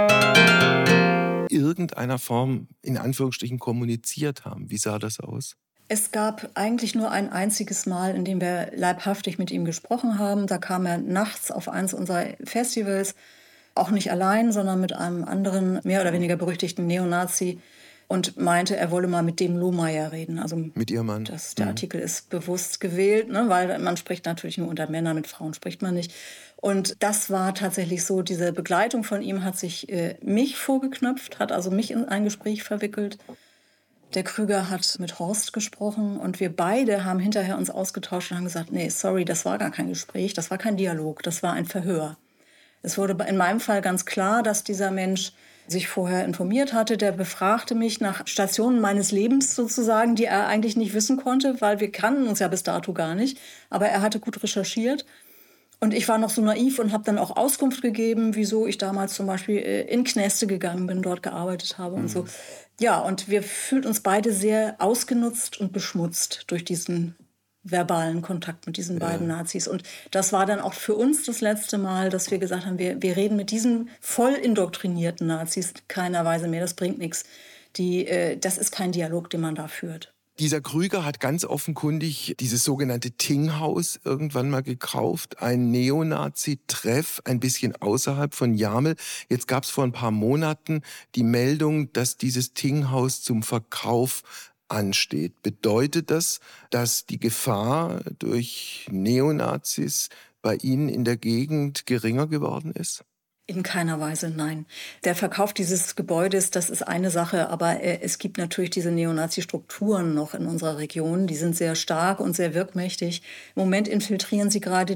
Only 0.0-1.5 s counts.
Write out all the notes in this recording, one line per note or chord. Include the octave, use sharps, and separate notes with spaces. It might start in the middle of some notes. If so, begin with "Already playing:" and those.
Already playing: G#3
C3 E5
F5
F3 A#3 G5
F5
C3
F3 A#3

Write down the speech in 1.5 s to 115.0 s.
irgendeiner Form, in Anführungsstrichen, kommuniziert haben. Wie sah das aus? Es gab eigentlich nur ein einziges Mal, in dem wir leibhaftig mit ihm gesprochen haben. Da kam er nachts auf eins unserer Festivals, auch nicht allein, sondern mit einem anderen, mehr oder weniger berüchtigten Neonazi, und meinte, er wolle mal mit dem Lohmeier reden. Also mit ihrem Mann. Das, der mhm. Artikel ist bewusst gewählt, ne, weil man spricht natürlich nur unter Männern, mit Frauen spricht man nicht. Und das war tatsächlich so, diese Begleitung von ihm hat sich äh, mich vorgeknöpft, hat also mich in ein Gespräch verwickelt. Der Krüger hat mit Horst gesprochen und wir beide haben hinterher uns ausgetauscht und haben gesagt, nee, sorry, das war gar kein Gespräch, das war kein Dialog, das war ein Verhör. Es wurde in meinem Fall ganz klar, dass dieser Mensch sich vorher informiert hatte. Der befragte mich nach Stationen meines Lebens sozusagen, die er eigentlich nicht wissen konnte, weil wir kannten uns ja bis dato gar nicht. Aber er hatte gut recherchiert. Und ich war noch so naiv und habe dann auch Auskunft gegeben, wieso ich damals zum Beispiel äh, in Knäste gegangen bin, dort gearbeitet habe mhm. und so. Ja, und wir fühlten uns beide sehr ausgenutzt und beschmutzt durch diesen verbalen Kontakt mit diesen beiden ja. Nazis. Und das war dann auch für uns das letzte Mal, dass wir gesagt haben, wir, wir reden mit diesen voll indoktrinierten Nazis keiner Weise mehr. Das bringt nichts. Die, äh, das ist kein Dialog, den man da führt. Dieser Krüger hat ganz offenkundig dieses sogenannte Tinghaus irgendwann mal gekauft, ein Neonazi-Treff, ein bisschen außerhalb von Jamel. Jetzt gab es vor ein paar Monaten die Meldung, dass dieses Tinghaus zum Verkauf ansteht. Bedeutet das, dass die Gefahr durch Neonazis bei Ihnen in der Gegend geringer geworden ist? In keiner Weise, nein. Der Verkauf dieses Gebäudes, das ist eine Sache, aber äh, es gibt natürlich diese Neonazi-Strukturen noch in unserer Region. Die sind sehr stark und sehr wirkmächtig. Im Moment infiltrieren sie gerade